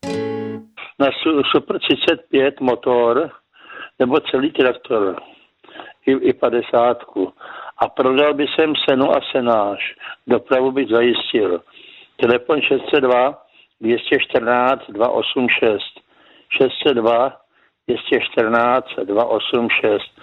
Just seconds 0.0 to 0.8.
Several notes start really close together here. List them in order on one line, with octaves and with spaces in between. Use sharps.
C#4 A3 G#3 A2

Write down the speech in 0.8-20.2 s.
na Super 35 motor, nebo celý traktor, i, i 50 a prodal by jsem senu a senáž. Dopravu bych zajistil. Telefon 602 214 286 602 214 286.